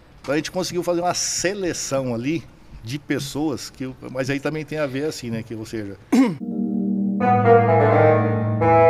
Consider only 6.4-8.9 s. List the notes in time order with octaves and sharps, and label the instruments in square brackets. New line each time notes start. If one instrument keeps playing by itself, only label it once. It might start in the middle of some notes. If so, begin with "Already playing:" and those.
Already playing: [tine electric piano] G3 A#3 D#4
G3
G3
G3
[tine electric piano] A2 [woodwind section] B3
[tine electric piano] A2 [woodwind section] A#3
[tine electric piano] A2 [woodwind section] E3
[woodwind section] D3
[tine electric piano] A2 [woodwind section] D#3
[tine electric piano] A3
A2
[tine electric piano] E2 [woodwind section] E3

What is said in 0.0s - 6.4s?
Então a gente conseguiu fazer uma seleção ali de pessoas que. Mas aí também tem a ver assim, né? Que, ou seja.